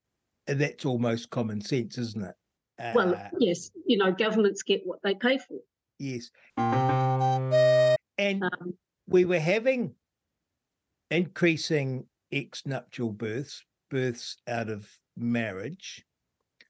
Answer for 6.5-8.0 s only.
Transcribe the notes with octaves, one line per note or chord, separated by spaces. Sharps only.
A#2 G5
C3
C3
G5
D#5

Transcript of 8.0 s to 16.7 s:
And um, we were having increasing ex nuptial births, births out of marriage.